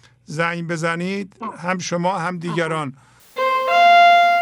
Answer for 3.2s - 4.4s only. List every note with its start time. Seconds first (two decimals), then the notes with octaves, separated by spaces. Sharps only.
3.37 C5
3.69 F5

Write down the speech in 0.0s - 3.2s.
زنگ بزنید هم شما هم دیگران.